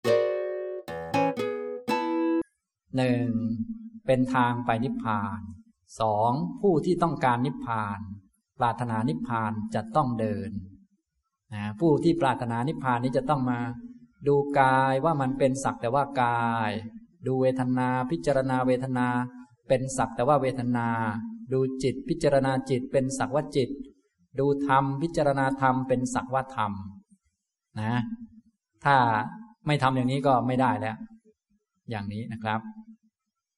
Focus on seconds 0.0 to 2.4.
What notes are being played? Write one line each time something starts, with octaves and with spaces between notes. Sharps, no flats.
F#4 G#4 A#4 C5 D5
E2
E3 C#4 C5 G#5
B3 G#4
B3 E4 A5